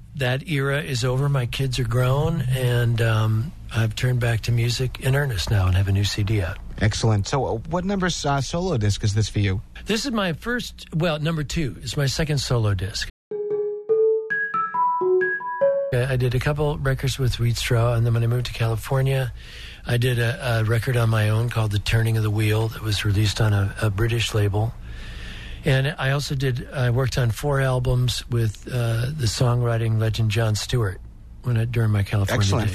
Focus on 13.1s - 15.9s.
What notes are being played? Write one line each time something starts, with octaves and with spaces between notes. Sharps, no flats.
G#4
G#4
A4
G#6
E6
B5
F#4
G#6
B5
C#5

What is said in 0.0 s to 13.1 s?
that era is over. My kids are grown, and um, I've turned back to music in earnest now and have a new CD out. Excellent. So, uh, what number uh, solo disc is this for you? This is my first, well, number two. It's my second solo disc.